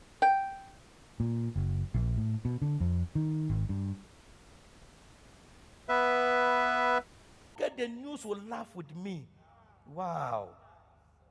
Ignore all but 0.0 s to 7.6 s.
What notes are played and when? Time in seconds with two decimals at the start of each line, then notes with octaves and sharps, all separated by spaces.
0.22 G5
1.20 A#2
1.56 F#1
1.94 A#1
2.17 A2
2.45 B2
2.62 D3
2.80 F2
3.15 D#3
3.50 G#1
3.69 G2
5.89 B3 B4 E5